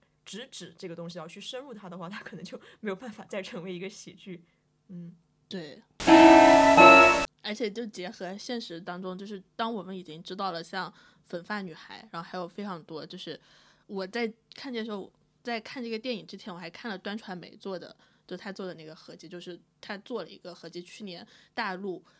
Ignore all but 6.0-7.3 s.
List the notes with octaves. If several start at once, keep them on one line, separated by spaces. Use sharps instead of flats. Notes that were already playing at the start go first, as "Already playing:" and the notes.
C#4 D#4 E4 D#5 E5 F#5 A5 B5
F4 A#4 C#5 D5 E5 A5 E6